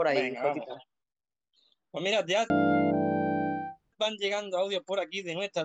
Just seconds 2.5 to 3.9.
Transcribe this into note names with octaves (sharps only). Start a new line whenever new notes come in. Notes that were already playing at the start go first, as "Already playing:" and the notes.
Already playing: G2 E3 A3 D4 F5
G5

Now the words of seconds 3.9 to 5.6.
van llegando audios por aquí de nuestra